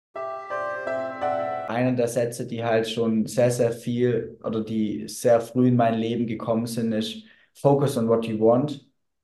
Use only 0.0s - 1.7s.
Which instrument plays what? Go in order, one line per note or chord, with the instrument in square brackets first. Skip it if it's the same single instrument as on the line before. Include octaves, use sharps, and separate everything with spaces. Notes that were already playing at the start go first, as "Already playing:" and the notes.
[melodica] G4 [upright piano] E5
[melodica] C5 [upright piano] D5
[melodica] C4 [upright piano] E5
[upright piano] D5 F#5 [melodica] E5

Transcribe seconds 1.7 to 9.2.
einer der Sätze, die halt schon sehr, sehr viel oder die sehr früh in mein Leben gekommen sind, ist Focus on what you want